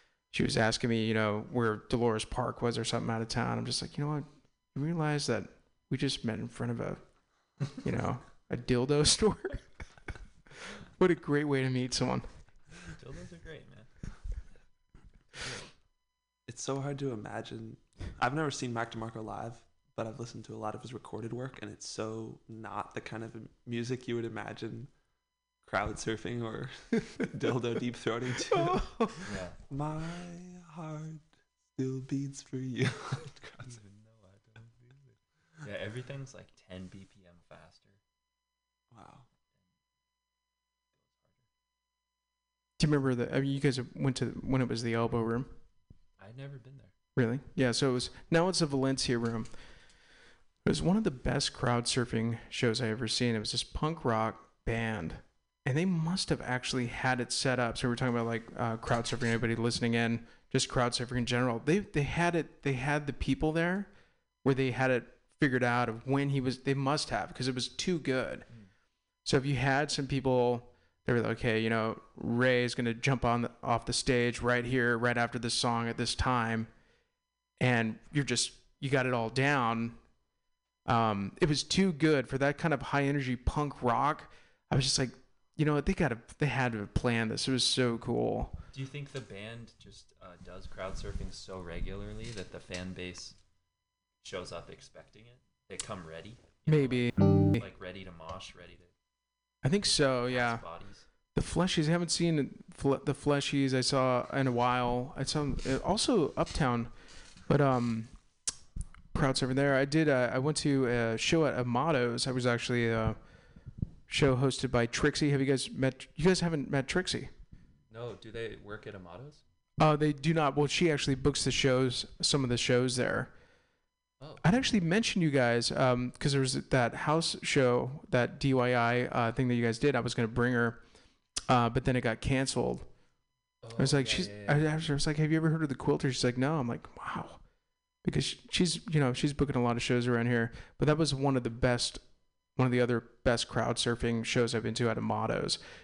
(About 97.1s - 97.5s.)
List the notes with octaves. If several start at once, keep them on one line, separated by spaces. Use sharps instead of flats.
G2 D#3 G3 D4 G4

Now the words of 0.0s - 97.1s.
She was asking me, you know, where Dolores Park was or something out of town. I'm just like, you know what? You realize that we just met in front of a, you know, a dildo store. what a great way to meet someone. Dildos are great, man. It's so hard to imagine. I've never seen Mac DeMarco live, but I've listened to a lot of his recorded work, and it's so not the kind of music you would imagine crowd surfing or dildo deep throating to. Oh. Yeah. My heart still beats for you. Yeah, everything's like 10 BPM faster. wow. Do you remember the? I mean, you guys went to when it was the Elbow Room. I'd never been there. Really? Yeah. So it was now it's a Valencia room. It was one of the best crowd surfing shows I ever seen. It was this punk rock band, and they must have actually had it set up. So we're talking about like uh, crowd surfing. Anybody listening in, just crowd surfing in general. They they had it. They had the people there, where they had it figured out of when he was. They must have because it was too good. So if you had some people they were like, okay, you know, Ray is going to jump on the, off the stage right here, right after this song at this time, and you're just you got it all down. Um, it was too good for that kind of high energy punk rock. I was just like, you know what, they got to, they had to plan this. It was so cool. Do you think the band just uh, does crowd surfing so regularly that the fan base shows up expecting it? They come ready? You know, Maybe.